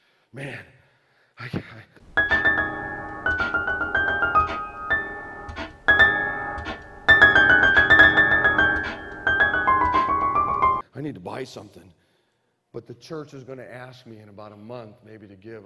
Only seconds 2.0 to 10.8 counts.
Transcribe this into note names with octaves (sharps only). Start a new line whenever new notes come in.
G#6
A6
A6
G#6
F#6
F6
F6
F#6
F6
G6
G6
F6
D#6
A6
G#6
A6
A6
G#6
G6
F#6
G6
G#6
A6
G#6
A6
A6
A6
G#6
G6
G6
G#6
F#6
C6
B5
C6
C#6
C#6
D6
C#6
C6